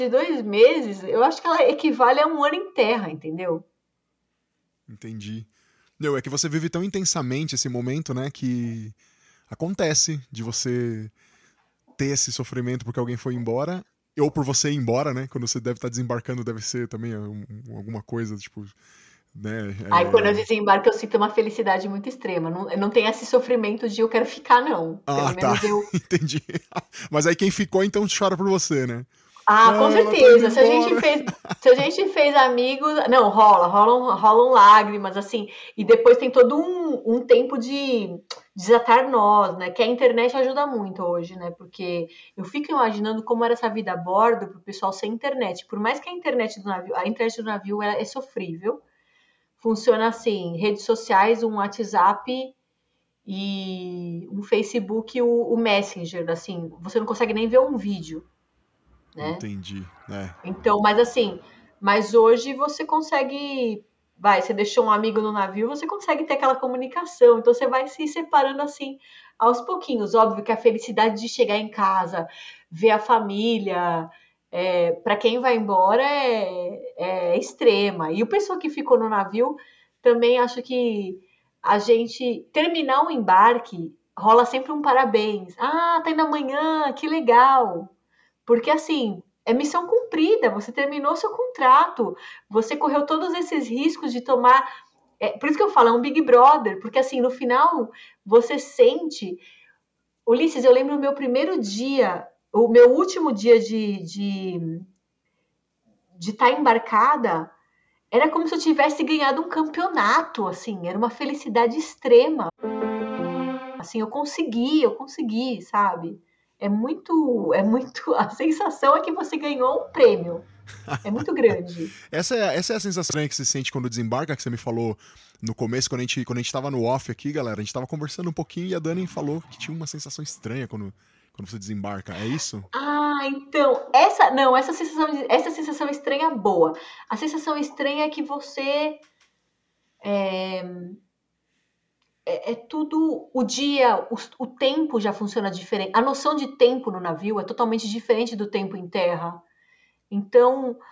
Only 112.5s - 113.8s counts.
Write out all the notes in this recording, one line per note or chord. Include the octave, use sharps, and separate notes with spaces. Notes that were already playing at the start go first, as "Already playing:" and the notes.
A3 C4
A3
A3
F3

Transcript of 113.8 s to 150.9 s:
assim, eu consegui, eu consegui, sabe? é muito, é muito. A sensação é que você ganhou um prêmio. É muito grande. essa, é, essa é a sensação que você sente quando desembarca, que você me falou no começo, quando a gente, quando a gente no off aqui, galera. A gente tava conversando um pouquinho e a Dani falou que tinha uma sensação estranha quando, quando você desembarca. É isso? Ah, então. Essa. Não, essa sensação, essa sensação estranha boa. A sensação estranha é que você. É, é, é, tudo o dia, o, o, tempo já funciona diferente. A noção de tempo no navio é totalmente diferente do tempo em terra. Então,